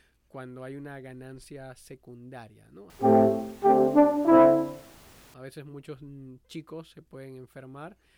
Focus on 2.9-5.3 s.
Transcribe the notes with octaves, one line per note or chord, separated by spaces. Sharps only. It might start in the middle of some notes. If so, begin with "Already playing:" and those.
A2 A3 C4 G4
D3 A3 C4 G4
D4
D3 C4 E4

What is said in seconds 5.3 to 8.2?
A veces muchos mm, chicos se pueden enfermar